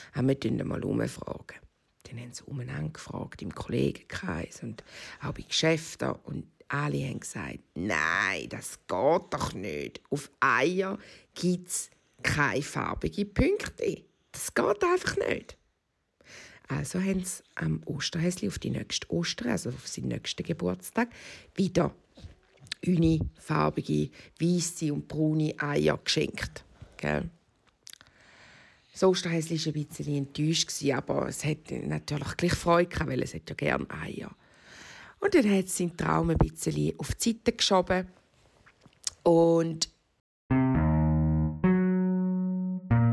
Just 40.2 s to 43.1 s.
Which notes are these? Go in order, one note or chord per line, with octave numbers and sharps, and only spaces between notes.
C3
D#2
F#3
A#2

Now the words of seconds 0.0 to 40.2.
aber wir fragen mal umfragen. Dann haben sie umeinander gefragt, im Kollegenkreis und auch bei Geschäften und alle haben gesagt, nein, das geht doch nicht. Auf Eier gibt es keine farbigen Punkte. Das geht einfach nicht. Also haben sie am Osterhäsli auf die nächste Ostern, also auf seinen nächsten Geburtstag, wieder farbige, weiße und braune Eier geschenkt. Gell? Das Osterhäschen war ein bisschen enttäuscht, aber es hat natürlich gleich Freude weil es hat ja gerne Eier. Und dann hat es seinen Traum ein bisschen auf die Seite geschoben. Und